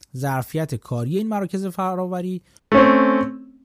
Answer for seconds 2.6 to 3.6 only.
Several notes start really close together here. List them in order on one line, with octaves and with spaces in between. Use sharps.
A3 C#4 C4